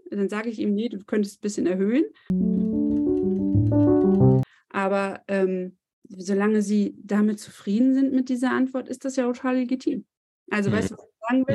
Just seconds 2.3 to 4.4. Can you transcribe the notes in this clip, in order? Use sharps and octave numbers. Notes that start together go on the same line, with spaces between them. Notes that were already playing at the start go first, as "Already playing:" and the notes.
Already playing: F#3
A3
A3
D4
D4
F#4
G3
D4
A2
D4
F#4
G3
C3